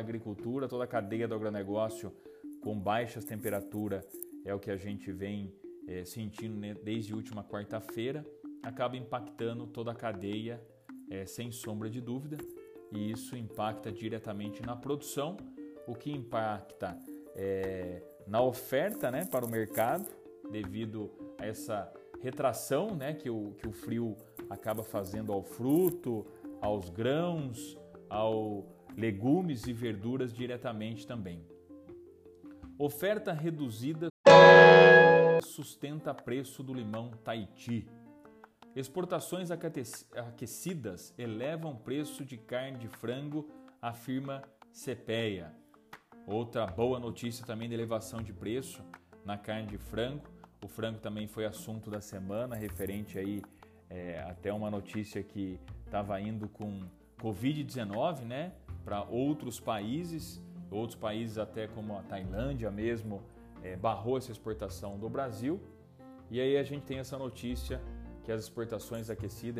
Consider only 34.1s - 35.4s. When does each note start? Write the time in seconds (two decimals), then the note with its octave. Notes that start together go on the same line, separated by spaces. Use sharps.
34.27 F#2 E3 E4 C#5 G#5